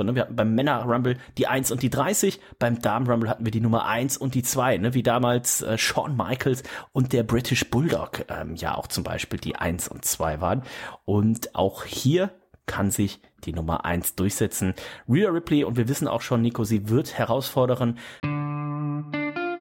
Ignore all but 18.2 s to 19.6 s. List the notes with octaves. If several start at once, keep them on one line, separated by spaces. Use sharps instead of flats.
D3
D4
F4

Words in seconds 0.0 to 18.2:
Ne? Wir hatten beim Männer Rumble die 1 und die 30, beim Damen Rumble hatten wir die Nummer 1 und die 2, ne? wie damals äh, Shawn Michaels und der British Bulldog ähm, ja auch zum Beispiel die 1 und 2 waren. Und auch hier kann sich die Nummer 1 durchsetzen. Rhea Ripley, und wir wissen auch schon, Nico, sie wird herausfordern